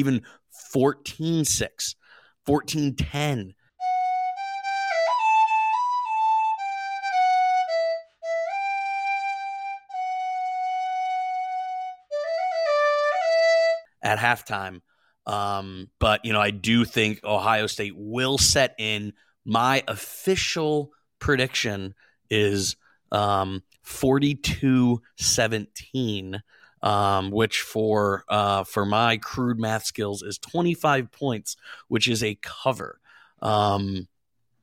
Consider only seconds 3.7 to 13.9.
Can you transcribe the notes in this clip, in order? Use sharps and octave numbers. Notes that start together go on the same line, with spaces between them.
F#5
G5
G5
E5
B5
A5
A5
B5
B5
A5
G5
G5
F#5
E5
E5
G5
G5
F#5
D5
E5
F#5
E5
D5
F#5
E5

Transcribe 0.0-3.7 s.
even 14-6, 14-10